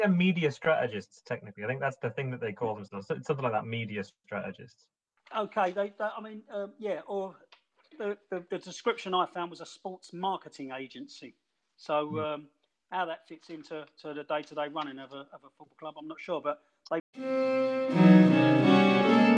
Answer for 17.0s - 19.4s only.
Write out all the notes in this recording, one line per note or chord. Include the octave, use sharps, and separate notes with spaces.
C4
E3 F#3 D#4
C3 D#3 C#4
G3 C#4 F#4
G#3 A#3 A4